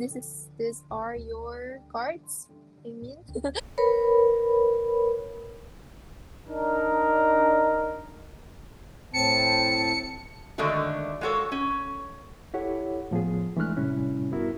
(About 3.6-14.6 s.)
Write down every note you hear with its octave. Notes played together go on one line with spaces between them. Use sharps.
A#4 B4 C#5 B5
D4 D#4 A#4
A2 C4 A5 C#7
D3 D#3 G#3 A3 D4 F#4
G#3 A#3 F#4 A4 C#5
C#4
E4 G4 A4 C#5 F#5
A2 F3 B3 G#4
E3 G#3 A3 D4 F6 F#6
A2 C3 G3 C#4 E4
G2 B3 E4 F#4 A#4